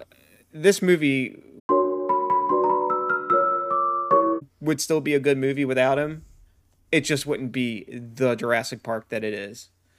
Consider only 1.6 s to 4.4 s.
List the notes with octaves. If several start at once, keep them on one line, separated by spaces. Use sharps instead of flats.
D4 F#4 A#4 C#5 C6
B5
B5
D4 F#4 B4 D5 C6
A#5
B5
E6
F6
F4 A#4 C#5 E6
D6
E4 G4 A#4 C#5 C#6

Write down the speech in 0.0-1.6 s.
This movie